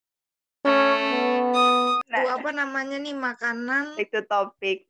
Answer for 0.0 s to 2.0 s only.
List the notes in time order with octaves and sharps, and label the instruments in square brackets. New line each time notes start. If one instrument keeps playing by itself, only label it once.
[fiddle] A3 [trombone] C#4
[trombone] B3
[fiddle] D#6